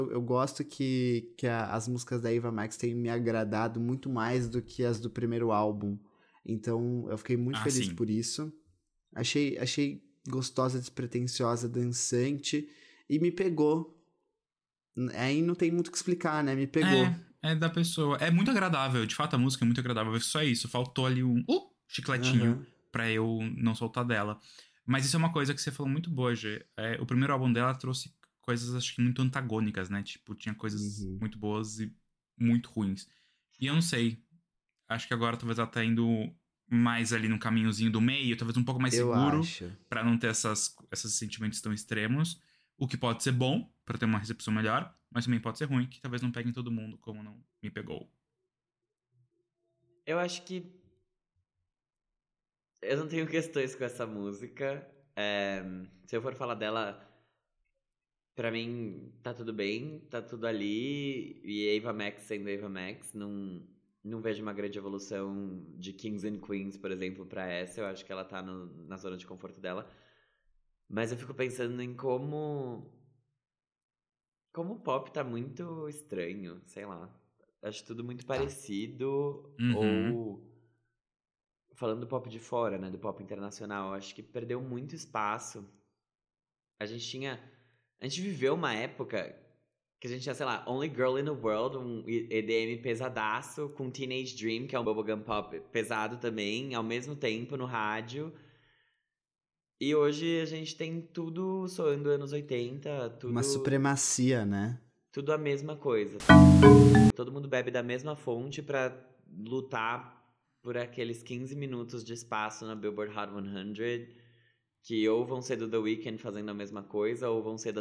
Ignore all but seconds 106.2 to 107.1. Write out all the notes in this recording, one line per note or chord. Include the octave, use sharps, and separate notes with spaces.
F2 C#3 F#3 B3 D4
B2 G#3 D4 G#4
A3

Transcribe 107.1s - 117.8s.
Todo mundo bebe da mesma fonte pra lutar por aqueles 15 minutos de espaço na Billboard Hot 100, que ou vão ser do The Weeknd fazendo a mesma coisa, ou vão ser da